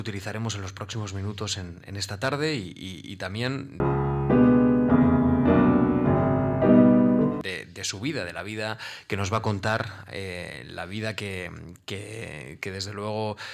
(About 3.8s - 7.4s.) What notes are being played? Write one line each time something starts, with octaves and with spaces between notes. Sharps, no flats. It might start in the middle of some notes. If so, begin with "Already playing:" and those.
Already playing: C#2 C#3 F3
B2 G#3 B3 D4 G4
F1 E2 C#3
C2 B2 F#3 A#3 D4
G#1 F#2 C#3
B2 G3 B3 D#4 G4
D3